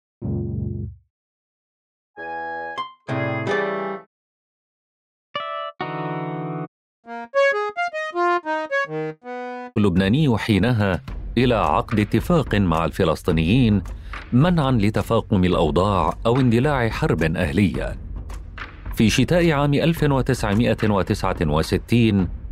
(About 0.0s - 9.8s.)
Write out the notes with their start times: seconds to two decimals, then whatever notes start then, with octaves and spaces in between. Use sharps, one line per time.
0.22 C#2 F#2 A#2
2.18 E2 G#5
2.78 C6
3.09 A2 C3 G3 G#4
3.47 C#3 E3 G3 A3 G#4 D5
5.36 D5 E5
5.81 D3 E3 D#4 F#4
7.06 A#3
7.35 C#5
7.53 G#4
7.77 F5
7.94 D#5
8.15 F4
8.45 D#4
8.71 C#5
8.88 D#3
9.24 B3